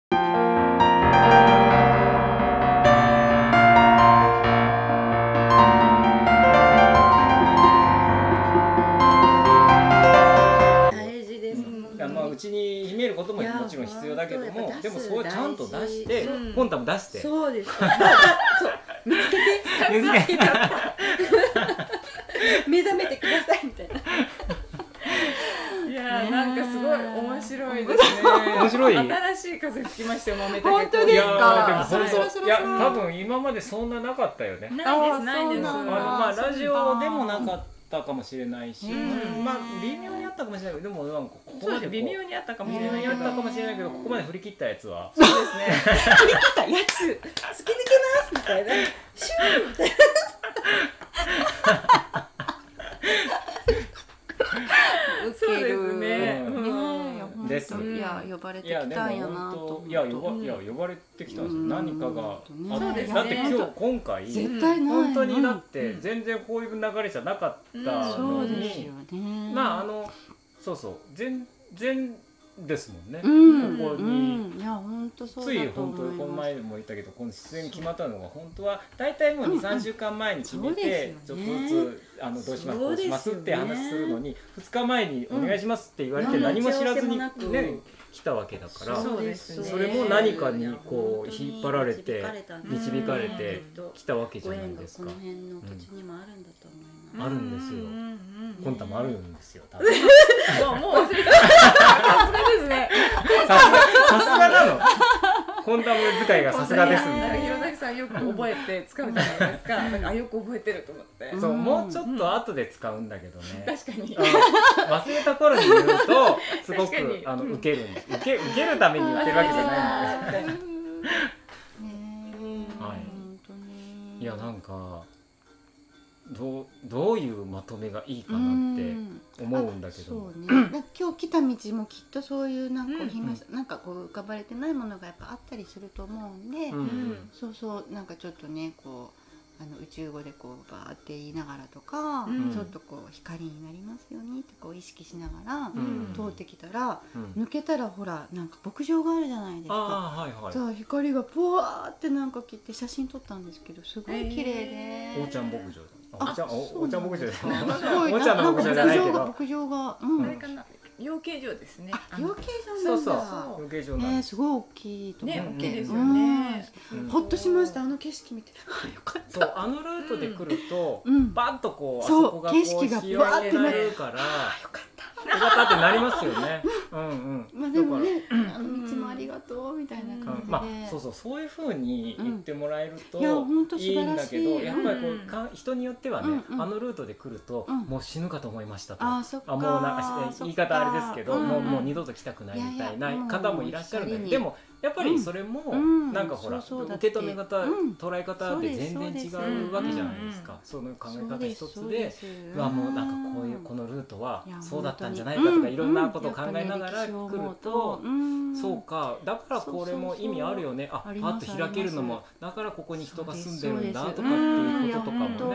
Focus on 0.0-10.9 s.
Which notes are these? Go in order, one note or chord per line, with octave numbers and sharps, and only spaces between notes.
F3 G5
A#3
F2
F2 A#5
F1
G5
A#3 A#5
G5
G3 G5
C2
C2
C2
C2
C2
A#1 D5
A#1
A#1
A#2 F5
A#1 A#5
A#1 C6
A#3
A#1
A#1
A#2
A#1
A#2
C6
D2 A#5
D2 A#5
D2 G5
D2 F5
C5
D3 D5
F5
D2
G5
G1 C6
A#5
F2
G5
F3
A#5
C6
F3 A#5
G1
G1
F3
F3
F3
C4 C6
C6
F3 A#5
C3 C6
C2 G5
C2 F5
C5
C2 D5
C2 C5
C2 C5